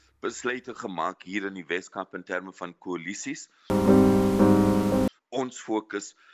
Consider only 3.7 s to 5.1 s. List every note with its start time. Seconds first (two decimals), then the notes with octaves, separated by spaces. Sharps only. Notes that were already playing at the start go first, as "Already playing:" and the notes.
Already playing: G#2 G3 C4
3.86 G#2 G3 C4
4.39 G#2 G3 C4
4.92 C4